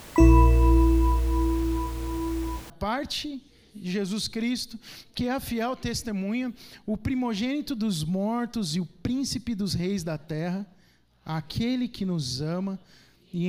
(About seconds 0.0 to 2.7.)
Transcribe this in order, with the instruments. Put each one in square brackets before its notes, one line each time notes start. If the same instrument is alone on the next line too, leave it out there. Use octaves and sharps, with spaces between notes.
[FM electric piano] A#1 E4 B5